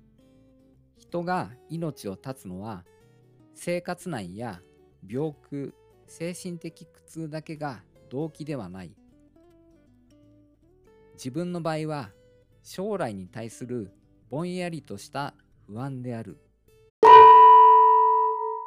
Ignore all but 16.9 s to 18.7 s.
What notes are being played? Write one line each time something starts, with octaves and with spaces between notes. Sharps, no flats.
A4 A#5 B5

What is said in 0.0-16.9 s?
人が命を絶つのは生活難や病苦精神的苦痛だけが動機ではない。自分の場合は将来に対するぼんやりとした不安である。